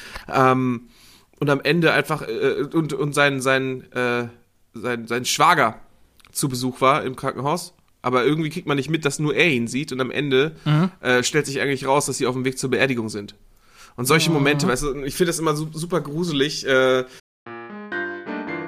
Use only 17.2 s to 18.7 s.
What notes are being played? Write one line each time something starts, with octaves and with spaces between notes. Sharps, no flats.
A#2
G#3
G2 F4 F5 F#6 G6 A#6
G3 A3 A#3 D4 D#4
G1 E3 D4 F4 A#4 C7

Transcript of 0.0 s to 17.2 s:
Ähm, und am Ende einfach, äh, und, und sein, sein, äh, sein, sein Schwager zu Besuch war im Krankenhaus. Aber irgendwie kriegt man nicht mit, dass nur er ihn sieht. Und am Ende äh, stellt sich eigentlich raus, dass sie auf dem Weg zur Beerdigung sind. Und solche Momente, weißt du, ich finde das immer su super gruselig, äh,